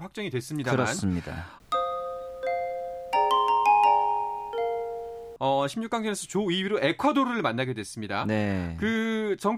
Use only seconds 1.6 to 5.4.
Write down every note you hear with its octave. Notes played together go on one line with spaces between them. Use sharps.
C5 F5 D#6
C5 F5
G#4 D5 G5 A#5
C6
A#5
G#5
G#4 D5 G5 A#5
A#4 F5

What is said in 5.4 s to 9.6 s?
어, 16강전에서 조 2위로 에콰도르를 만나게 됐습니다. 네. 그정